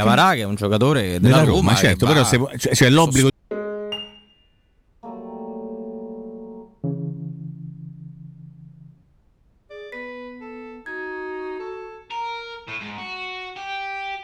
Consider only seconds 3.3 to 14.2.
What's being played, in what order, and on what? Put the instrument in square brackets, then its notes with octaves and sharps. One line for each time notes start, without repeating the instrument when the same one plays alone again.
[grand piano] G#3
F7
[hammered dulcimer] F#3 G3 A3 A#3
[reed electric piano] C#3 E3
[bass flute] G#4 [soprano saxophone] D5
[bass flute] B3 [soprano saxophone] B4 [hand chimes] B6
[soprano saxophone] A4
[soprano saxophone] D#4 [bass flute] F#4 [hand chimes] G#6
[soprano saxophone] A4
[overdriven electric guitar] A#4
A2
G#2
F#4
G4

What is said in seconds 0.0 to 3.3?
Diavarà che è un giocatore della, Roma, Roma certo, però se, cioè, c'è l'obbligo sospinto.